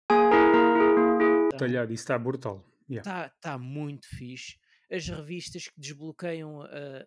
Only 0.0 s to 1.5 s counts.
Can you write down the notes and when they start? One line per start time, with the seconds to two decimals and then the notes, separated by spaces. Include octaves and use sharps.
0.10 A#3 G#4 G#5
0.31 E4 G#4 A#4 A#5
0.54 A#3 A#4 A#5
0.75 E4 G#4
0.97 A#3
1.20 E4 G#4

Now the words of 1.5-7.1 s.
detalhado, isso está brutal. Está yeah. tá, tá muito fixe. As revistas que desbloqueiam uh,